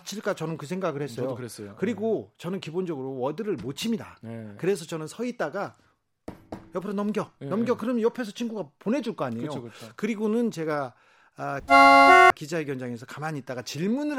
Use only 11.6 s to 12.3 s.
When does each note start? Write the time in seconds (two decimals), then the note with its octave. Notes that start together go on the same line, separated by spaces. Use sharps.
11.70 C#4 F5
12.08 F#4